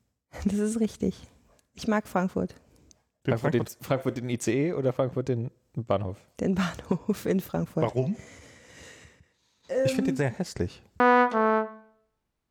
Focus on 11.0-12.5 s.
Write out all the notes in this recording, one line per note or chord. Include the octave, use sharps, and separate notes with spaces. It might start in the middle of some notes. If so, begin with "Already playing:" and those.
Already playing: B3
A3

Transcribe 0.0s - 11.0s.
Das ist richtig. Ich mag Frankfurt, Den Frankfurt, den, Frankfurt- Frankfurt den ICE oder Frankfurt den Bahnhof? den Bahnhof in Frankfurt. Warum? ich finde den sehr hässlich.